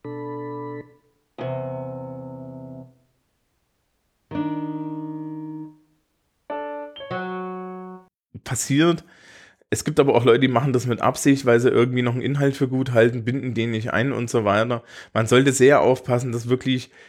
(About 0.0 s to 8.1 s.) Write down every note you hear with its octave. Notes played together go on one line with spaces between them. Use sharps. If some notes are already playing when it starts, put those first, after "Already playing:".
B2 D4 A4 B5
E2 C3
D#3 D4
D4 A4
C#5 G7
F#3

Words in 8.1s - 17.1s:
passiert. Es gibt aber auch Leute, die machen das mit Absicht, weil sie irgendwie noch einen Inhalt für gut halten, binden den nicht ein und so weiter. Man sollte sehr aufpassen, dass wirklich